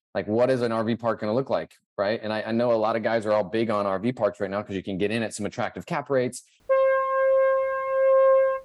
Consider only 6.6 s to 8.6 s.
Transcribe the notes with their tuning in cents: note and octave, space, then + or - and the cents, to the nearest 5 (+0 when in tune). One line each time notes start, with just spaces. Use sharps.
C5 +30